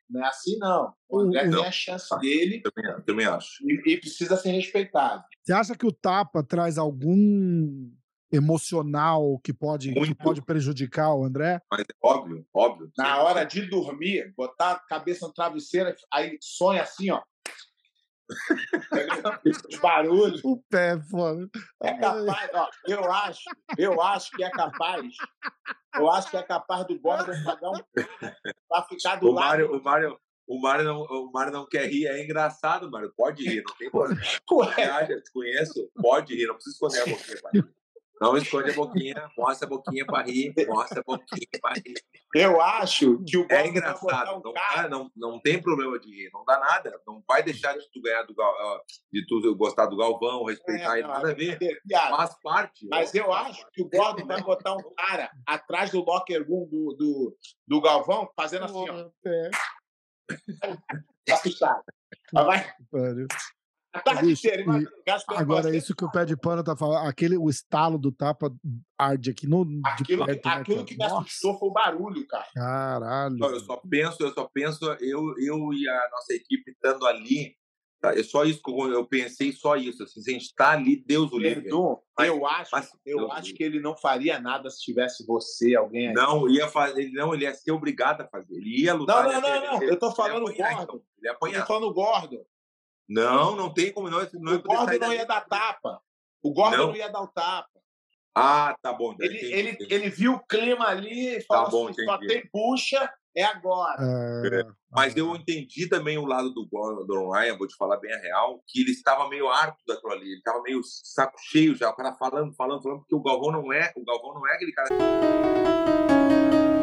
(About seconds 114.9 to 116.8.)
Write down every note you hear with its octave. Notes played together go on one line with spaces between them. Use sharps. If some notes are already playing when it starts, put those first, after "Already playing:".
Already playing: F#4 G#4
E4
D#4
F#4
F#4
E4
D#4
C#4
D#4
D#4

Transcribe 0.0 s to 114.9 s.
Não é assim, não. O O- André o- tem a chance dele Também, também acho. e, e precisa ser respeitado. Você acha que o tapa traz algum emocional que pode, que pode prejudicar o André? Mas é óbvio, óbvio. Na hora de dormir, botar a cabeça no travesseiro, aí sonha assim, ó. Os barulhos. O pé, foda. É capaz, ó, eu acho, eu acho que é capaz. Eu acho que é capaz do Gordon pagar um pra ficar do O lado. Mário, o Mário, o Mário, não, o Mário não quer rir, é engraçado, Mário. Pode rir, não tem problema. Ué, Ah, já te conheço, pode rir, não precisa esconder a boquinha rir. Não esconde a boquinha, mostra a boquinha pra rir, mostra a boquinha pra rir. eu acho que o É engraçado, um não, cara. ah, não, não tem problema de rir, não dá nada. Não vai deixar de tu ganhar do Gal, de tu gostar do Galvão, respeitar É, ele, não, nada a ver. é. Faz parte. Mas eu acho que o Gordon vai botar um cara atrás do locker room do, do, do Galvão, fazendo assim, ó. É. Mas vai. A tarde Bicho, inteira. e Agora, você. isso que o pé de pano tá falando, aquele, o estalo do tapa arde aqui no. Aquilo, perto, né, aquilo cara? que me assustou foi o barulho, cara. Caralho. Não, eu só penso, eu só penso, eu, eu e a nossa equipe estando ali, tá? é só isso que eu, eu pensei, só isso. Assim, se a gente tá ali, Deus o livre. Mas- eu acho, mas- eu Deus acho que ele não faria nada se tivesse você, alguém aí. Não, ia fazer, ele não, ele ia ser obrigado a fazer. Ele ia Não, lutar. não, não, não, ele- eu tô falando apanhar, Gordon. então. Ele ia Eu tô apanhar. falando Gordon. Não, não tem como não. não ia O Gordon não ia dar tapa. O Gordon Não. não ia dar o tapa. Ah, tá bom. então Ele, entendi, ele, entendi. ele viu o clima ali e falou Tá bom, assim: só tem puxa, é agora. É, Mas eu entendi também o lado do Gordon Ryan, vou te falar bem a real, que ele estava meio harto daquilo ali, ele estava meio saco cheio já, o cara falando, falando, falando, porque o Galvão não é, o Galvão não é aquele cara